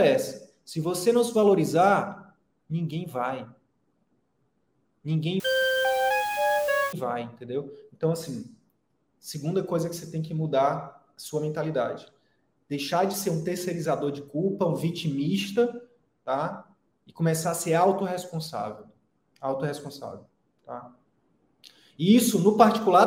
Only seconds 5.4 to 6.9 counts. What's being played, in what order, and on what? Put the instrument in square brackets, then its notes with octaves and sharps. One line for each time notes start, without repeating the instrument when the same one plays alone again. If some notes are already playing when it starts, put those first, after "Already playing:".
[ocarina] C5 [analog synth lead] G6
[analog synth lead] G5
G#5
[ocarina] D5
[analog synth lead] C#5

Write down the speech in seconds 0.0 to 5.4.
essa, se você não se valorizar, ninguém vai. Ninguém